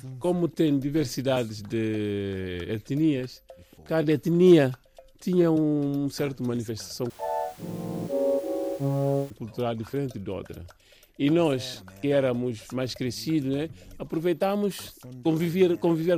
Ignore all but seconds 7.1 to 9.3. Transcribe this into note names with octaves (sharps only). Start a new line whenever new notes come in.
A#4 D5 E5 F#5 A5
A#1 A2 D#3 F3
C4 C#4 G4 G#4 A#4 C#5
D#4 E4 F#4 G4 B4 C#5
C#3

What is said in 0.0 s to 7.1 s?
como tem diversidades de etnias, cada etnia tinha uma certa manifestação